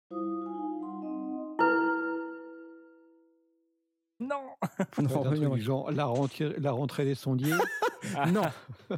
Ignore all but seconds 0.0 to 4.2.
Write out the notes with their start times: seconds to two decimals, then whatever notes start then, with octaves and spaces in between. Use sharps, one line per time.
0.10 G3 E4 F4 C5 F5 D#6
0.42 F4 G#5
0.54 D#4 F5
0.79 G3 F#5 C6
1.02 C4 D#4 D#5 F#5
1.59 E4 B4